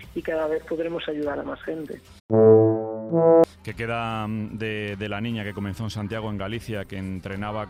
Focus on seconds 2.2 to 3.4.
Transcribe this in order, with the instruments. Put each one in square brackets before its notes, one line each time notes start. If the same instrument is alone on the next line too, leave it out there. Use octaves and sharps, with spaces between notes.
[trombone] A2
E3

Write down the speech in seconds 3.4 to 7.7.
¿Qué queda mm, de, de, la niña que comenzó en Santiago, en Galicia, que entrenaba